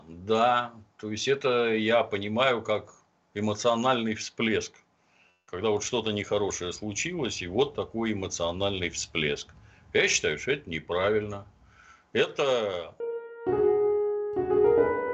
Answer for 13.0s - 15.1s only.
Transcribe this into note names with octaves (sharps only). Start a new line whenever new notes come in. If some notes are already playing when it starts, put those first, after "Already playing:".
Already playing: A#4
F#4
G#4
F#4
G#4
A#4
B4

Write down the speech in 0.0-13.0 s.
да. То есть это я понимаю как эмоциональный всплеск. Когда вот что-то нехорошее случилось, и вот такой эмоциональный всплеск. Я считаю, что это неправильно. Это